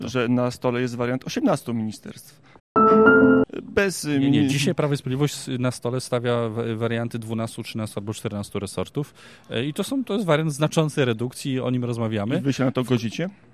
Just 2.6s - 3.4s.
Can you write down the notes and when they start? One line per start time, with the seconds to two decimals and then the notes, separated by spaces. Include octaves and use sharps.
2.76 A3 E6
2.91 A3
3.05 C4 F6
3.21 C4